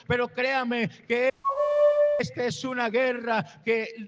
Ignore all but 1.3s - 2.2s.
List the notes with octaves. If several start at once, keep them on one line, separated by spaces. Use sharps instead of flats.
C#6
C#5
D5